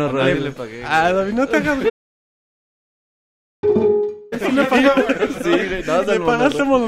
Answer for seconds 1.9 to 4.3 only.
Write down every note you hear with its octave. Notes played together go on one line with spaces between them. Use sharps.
G#4
F#4
A3
G#4